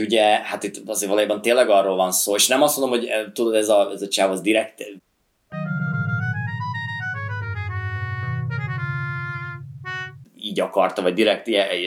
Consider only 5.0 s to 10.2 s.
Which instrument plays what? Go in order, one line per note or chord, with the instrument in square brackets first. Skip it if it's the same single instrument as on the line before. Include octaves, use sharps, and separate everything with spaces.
[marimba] D#3 F#3 [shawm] D#5
[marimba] C#3 F3 [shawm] F5
[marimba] B2 D#3 [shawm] F5
[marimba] A#2
[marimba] G#2 [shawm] F5
[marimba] A#2 [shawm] F5
[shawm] F#5
G#5
A#5
B5
A#5
A#5
F#5
[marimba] G#2 [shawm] C#5
[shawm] B4
[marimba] F#2 [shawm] A#4
[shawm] G#4
[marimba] G#2 [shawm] F#4
[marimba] B2
B2 D#3
[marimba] C#3 [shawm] A#4
[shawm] G#4
F#4
[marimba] C#3 [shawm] F4
[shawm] F#4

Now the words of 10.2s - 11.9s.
így akarta, vagy direkt ilyen,